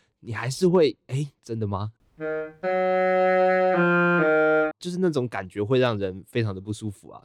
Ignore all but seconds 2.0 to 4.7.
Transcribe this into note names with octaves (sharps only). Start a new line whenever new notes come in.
D#3
F#3
F3
D#3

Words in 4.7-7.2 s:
就是那种感觉会让人非常的不舒服啊。